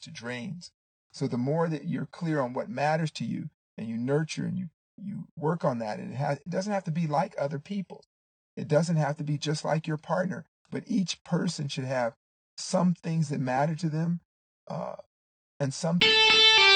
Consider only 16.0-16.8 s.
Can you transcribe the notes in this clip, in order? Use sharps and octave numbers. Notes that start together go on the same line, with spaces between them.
A4
A4
G4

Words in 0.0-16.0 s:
to drains. So the more that you're clear on what matters to you and you nurture and you, you work on that, and it, has, it doesn't have to be like other people. It doesn't have to be just like your partner, but each person should have some things that matter to them uh, and some